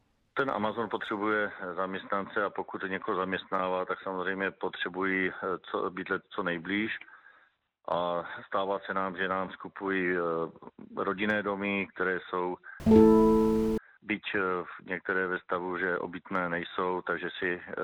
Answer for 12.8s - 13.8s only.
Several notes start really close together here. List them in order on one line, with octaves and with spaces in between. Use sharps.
A3 A4 E4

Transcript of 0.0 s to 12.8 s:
ten Amazon potřebuje zaměstnance a pokud někoho zaměstnává, tak samozřejmě potřebují co, být co nejblíž. A stává se nám, že nám skupují rodinné domy, které jsou